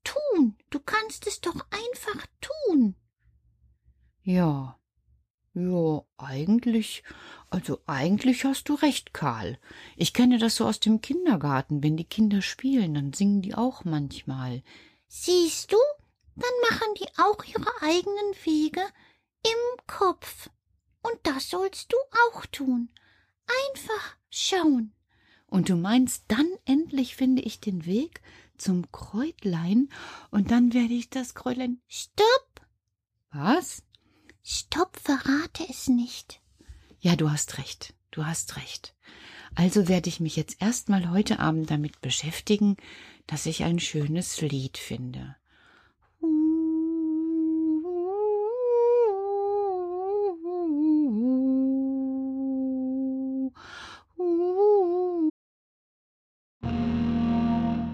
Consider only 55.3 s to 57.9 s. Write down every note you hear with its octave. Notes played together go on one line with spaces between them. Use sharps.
E1 A#3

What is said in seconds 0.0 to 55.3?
tun. Du kannst es doch einfach tun. Ja, ja, eigentlich, also eigentlich hast du recht, Karl. Ich kenne das so aus dem Kindergarten. Wenn die Kinder spielen, dann singen die auch manchmal. Siehst du? Dann machen die auch ihre eigenen Wege im Kopf. Und das sollst du auch tun. Einfach schauen. Und du meinst, dann endlich finde ich den Weg zum Kräutlein und dann werde ich das Kräutlein. Stopp! Was? Stopp, verrate es nicht. Ja, du hast recht. Du hast recht. Also werde ich mich jetzt erstmal heute Abend damit beschäftigen, dass ich ein schönes Lied finde.